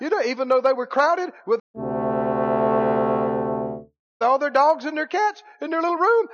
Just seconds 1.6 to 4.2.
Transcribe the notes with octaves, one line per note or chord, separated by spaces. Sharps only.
D2 C3 A3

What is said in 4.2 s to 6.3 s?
all their dogs and their cats in their little room,